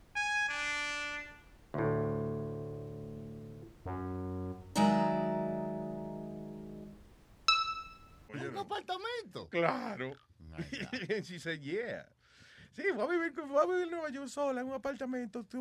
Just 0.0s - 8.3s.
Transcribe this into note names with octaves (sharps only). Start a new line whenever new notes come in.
G#5
D4
D2 A2
F#2
D#3 F#3 G#3 D5 E5 A#5
E6